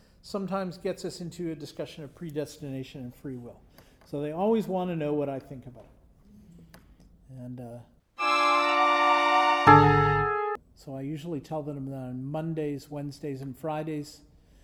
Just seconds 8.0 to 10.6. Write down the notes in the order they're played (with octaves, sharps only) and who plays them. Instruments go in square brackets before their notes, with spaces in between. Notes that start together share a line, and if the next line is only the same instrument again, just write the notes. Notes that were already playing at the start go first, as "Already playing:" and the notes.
[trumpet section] D4 F4 D6 [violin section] G#5 C6 E6
[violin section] F#5 A#5
[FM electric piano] G#1 D3 [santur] G#4 A4 G#5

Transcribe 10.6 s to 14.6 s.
so I usually tell them that on Mondays, Wednesdays, and Fridays,